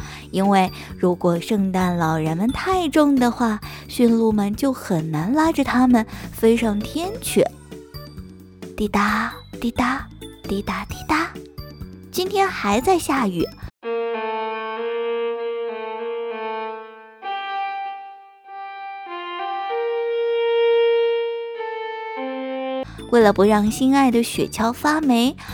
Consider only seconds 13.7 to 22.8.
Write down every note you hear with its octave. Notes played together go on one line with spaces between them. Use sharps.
A#3
A3
A#3
A#3
A3
A#3
A3
G4
G4
F4
G4
A#4
A4
C4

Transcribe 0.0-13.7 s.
因为如果圣诞老人们太重的话，驯鹿们就很难拉着他们飞上天去。滴答滴答滴答滴答，今天还在下雨。